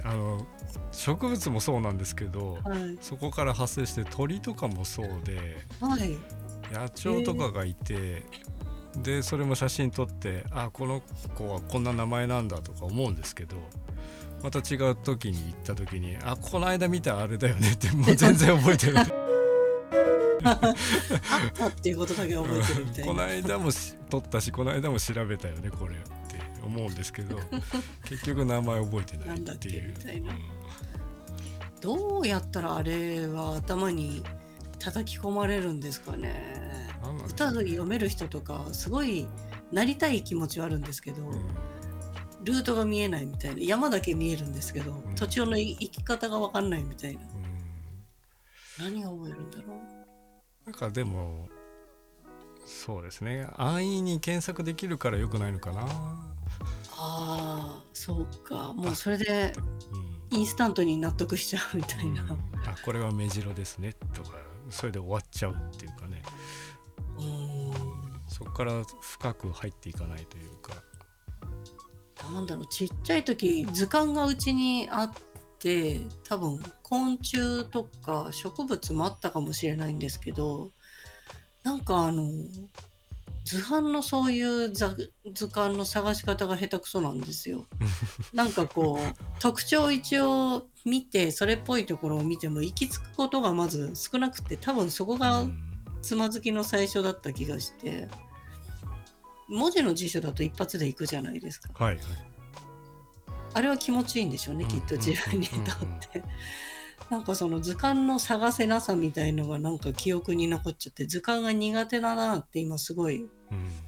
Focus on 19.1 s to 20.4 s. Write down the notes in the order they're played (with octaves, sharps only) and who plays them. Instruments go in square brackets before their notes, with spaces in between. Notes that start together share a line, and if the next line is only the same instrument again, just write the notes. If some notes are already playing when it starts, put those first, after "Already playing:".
Already playing: [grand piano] C#4 D#4
[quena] B4
[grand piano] E4 [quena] C#5
[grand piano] D#4
[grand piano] E4 [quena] B4
[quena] A#4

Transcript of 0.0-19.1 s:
あの植物もそうなんですけどはい。そこから発生して鳥とかもそうではい。野鳥とかがいて、でそれも写真撮ってあこの子はこんな名前なんだとか思うんですけどまた違う時に行った時にあこの間見たあれだよねってもう全然覚えてない。